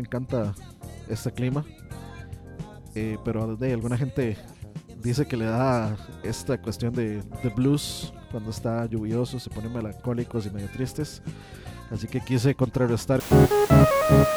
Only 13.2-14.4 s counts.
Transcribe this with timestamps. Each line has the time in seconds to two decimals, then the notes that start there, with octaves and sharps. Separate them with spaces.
13.31 D#2 C#3 G#3 F#4
13.51 G#4
13.70 D#2 C#3 G#3 E5
13.80 D#5
13.91 C#5
14.01 D#5
14.10 D#2 C#3 G#3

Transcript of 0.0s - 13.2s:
encanta este clima. Eh, pero de alguna gente dice que le da esta cuestión de, blues cuando está lluvioso, se ponen melancólicos y medio tristes. Así que quise contrarrestar